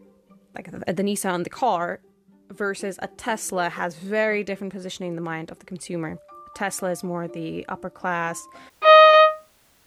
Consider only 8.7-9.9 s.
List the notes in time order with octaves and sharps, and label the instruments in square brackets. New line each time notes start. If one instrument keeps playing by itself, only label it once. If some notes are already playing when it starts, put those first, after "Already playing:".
[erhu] D#5